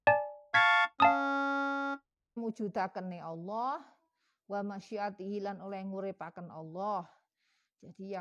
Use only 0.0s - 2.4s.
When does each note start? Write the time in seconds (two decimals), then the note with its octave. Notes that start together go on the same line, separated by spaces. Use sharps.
0.07 D5 G#5 A5
0.54 F5 A5 C#6 G#6 B6
1.00 C#4 F5 A5 D#6